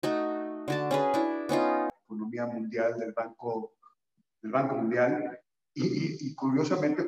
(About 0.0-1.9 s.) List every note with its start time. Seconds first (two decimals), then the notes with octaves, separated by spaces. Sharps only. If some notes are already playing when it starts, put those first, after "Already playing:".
0.03 A3 D#4 F#4
0.68 D3 F#4 A5
0.91 C#4 G#4 B4
1.14 D4 E4
1.49 B3 C#4 D#4 F4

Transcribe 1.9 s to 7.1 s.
economía mundial del Banco, del banco Mundial y, curiosamente